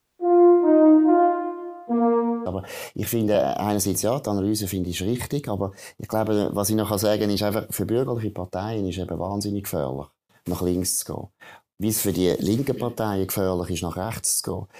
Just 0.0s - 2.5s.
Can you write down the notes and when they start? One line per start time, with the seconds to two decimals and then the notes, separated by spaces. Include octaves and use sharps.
0.21 F4
0.63 D#4
1.06 F4
1.90 A#3